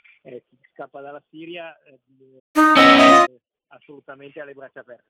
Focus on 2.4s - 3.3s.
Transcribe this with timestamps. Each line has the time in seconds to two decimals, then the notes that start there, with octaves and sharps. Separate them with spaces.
2.56 D#4
2.77 B3 C#4 D#5 E6
2.98 D#5 E5
3.10 F4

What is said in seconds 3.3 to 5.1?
assolutamente ha le braccia aperte.